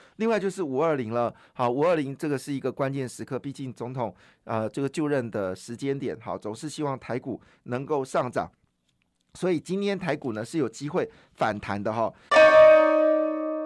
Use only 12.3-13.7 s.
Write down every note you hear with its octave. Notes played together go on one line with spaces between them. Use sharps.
D#4 C#5 D5